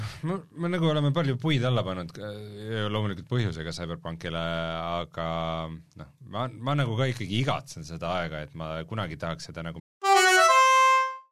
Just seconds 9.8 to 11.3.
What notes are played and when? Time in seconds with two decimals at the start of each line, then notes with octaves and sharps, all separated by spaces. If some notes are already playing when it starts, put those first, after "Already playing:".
10.04 G4
10.15 F#4
10.26 F#4
10.38 E5
10.49 C5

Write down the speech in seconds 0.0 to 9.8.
ma, me nagu oleme palju puid alla pannud, loomulikult põhjusega CyberPunkile, aga noh, ma, ma nagu ka ikkagi igatsen seda aega, et ma kunagi tahaks seda nagu